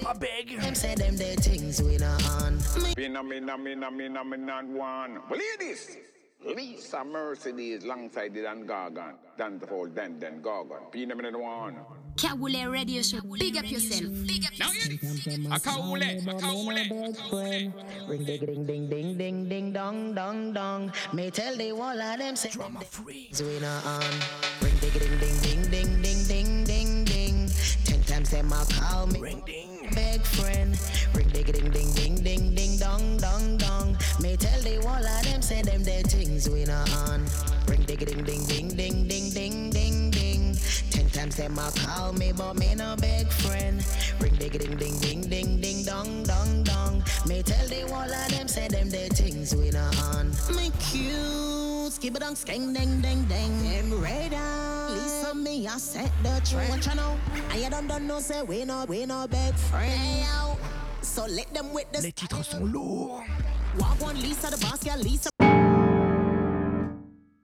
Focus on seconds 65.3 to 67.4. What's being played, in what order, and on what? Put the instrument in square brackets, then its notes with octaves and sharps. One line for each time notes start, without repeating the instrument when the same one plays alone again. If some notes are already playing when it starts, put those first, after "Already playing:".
[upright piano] F1 A#1 G3 A3 G#5 C#7